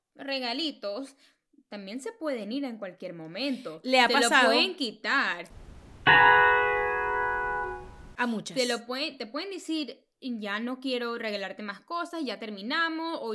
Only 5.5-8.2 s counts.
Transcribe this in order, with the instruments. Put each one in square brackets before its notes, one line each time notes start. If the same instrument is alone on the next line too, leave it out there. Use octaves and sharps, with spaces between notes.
[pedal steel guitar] F#4 G#4 B4 A#5